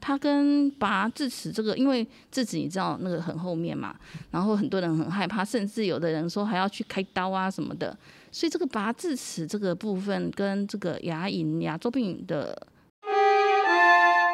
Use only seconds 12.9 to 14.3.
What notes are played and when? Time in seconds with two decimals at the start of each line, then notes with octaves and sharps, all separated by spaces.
13.06 G4 G#4
13.66 F4 A5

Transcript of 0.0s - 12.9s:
它跟拔智齿这个，因为智齿你知道那个很后面嘛，然后很多人很害怕，甚至有的人说还要去开刀啊什么的。所以这个拔智齿这个部分跟这个牙龈牙周病的